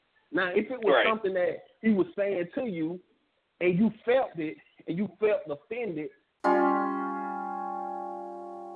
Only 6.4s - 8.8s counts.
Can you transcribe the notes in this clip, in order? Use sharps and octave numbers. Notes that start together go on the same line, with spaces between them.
G3 C#4 F4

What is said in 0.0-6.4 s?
Now, if it was Right. something that he was saying to you and you felt it and you felt offended,